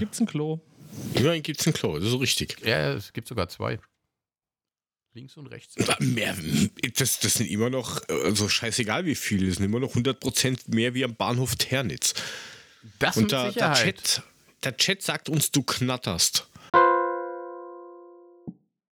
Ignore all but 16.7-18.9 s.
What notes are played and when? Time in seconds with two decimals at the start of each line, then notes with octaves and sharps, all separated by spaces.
16.74 F4 B4 C5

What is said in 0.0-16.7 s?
gibt's ein Klo. Immerhin gibt es ein Klo, das ist so richtig. Ja, es gibt sogar zwei. Links und rechts. Aber Mehr, das, das sind immer noch, also scheißegal wie viele, das sind immer noch 100% mehr wie am Bahnhof Ternitz. Das Und mit der, der, Sicherheit. Chat, der Chat sagt uns, du knatterst.